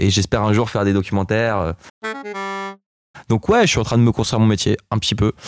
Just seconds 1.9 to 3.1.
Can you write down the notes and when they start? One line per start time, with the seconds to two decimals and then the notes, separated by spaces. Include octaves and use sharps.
2.04 A3
2.14 C#4
2.24 G#3
2.34 G3